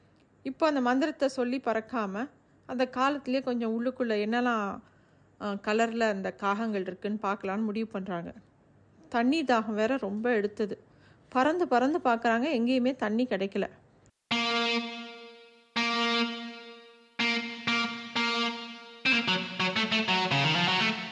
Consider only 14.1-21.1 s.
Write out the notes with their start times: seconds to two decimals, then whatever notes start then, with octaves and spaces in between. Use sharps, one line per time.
14.32 A#3
15.77 A#3
17.20 A#3
17.68 A#3
18.16 A#3
19.06 C4
19.12 A#3
19.28 F#3
19.60 F#3
19.76 A3
19.92 A3
20.08 F#3
20.31 C#3
20.44 D#3
20.56 F3
20.68 F#3
20.80 A3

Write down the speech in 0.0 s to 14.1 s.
இப்போ அந்த மந்திரத்தை சொல்லி பறக்காமல் அந்த காலத்துலேயே கொஞ்சம் உள்ளுக்குள்ளே என்னெல்லாம் கலரில் அந்த காகங்கள் இருக்குன்னு பார்க்கலான்னு முடிவு பண்ணுறாங்க தண்ணி தாகம் வேற ரொம்ப எடுத்தது. பறந்து பறந்து பார்க்குறாங்க எங்கேயுமே தண்ணி கிடைக்கல.